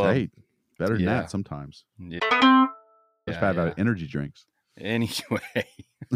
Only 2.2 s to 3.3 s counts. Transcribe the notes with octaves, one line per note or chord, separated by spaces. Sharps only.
A3
B3
C4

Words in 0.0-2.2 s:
um, hey, better than yeah. that sometimes. Yeah.